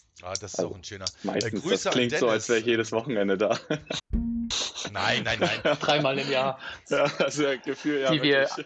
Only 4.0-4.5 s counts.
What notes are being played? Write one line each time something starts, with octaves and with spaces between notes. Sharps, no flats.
A#3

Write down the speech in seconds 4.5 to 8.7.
Nein, nein, nein. Dreimal im Jahr. Ja, also ja, Gefühl, ja. Wie, wir,